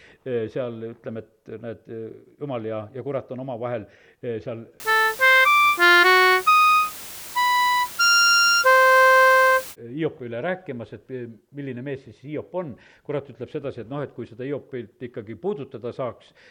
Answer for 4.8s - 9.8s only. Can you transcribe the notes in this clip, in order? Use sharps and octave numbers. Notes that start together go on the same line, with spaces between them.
A4
C5
D6
F4
F#4
D#6
B5
F6
C5